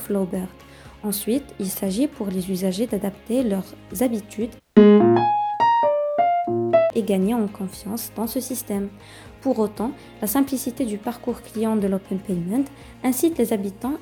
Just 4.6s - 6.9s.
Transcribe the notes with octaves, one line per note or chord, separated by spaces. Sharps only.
G#3
A#2
G#5
A#5
D5
F5
A#2
E5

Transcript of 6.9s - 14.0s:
et gagner en confiance dans ce système. Pour autant, la simplicité du parcours client de l'Open Payment incite les habitants